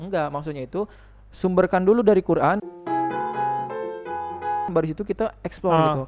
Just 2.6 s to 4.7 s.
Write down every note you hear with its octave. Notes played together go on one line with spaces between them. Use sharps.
F3
C3 E4 G#4
D2 G#4 B4
C3 G#4 B4
D2
A4 C5
F3
F2 G#4 B4
F2
G#4 B4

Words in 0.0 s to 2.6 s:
Enggak, maksudnya itu sumberkan dulu dari Quran